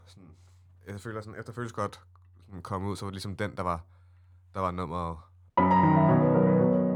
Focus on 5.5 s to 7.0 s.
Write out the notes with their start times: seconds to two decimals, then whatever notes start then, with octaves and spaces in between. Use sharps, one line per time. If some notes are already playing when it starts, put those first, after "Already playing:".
5.57 F#2 B5
5.71 A#5
5.83 D#3
5.96 E5
6.08 B2 C#5
6.21 B4
6.34 F#3 A#4
6.47 B4
6.60 B2 C#5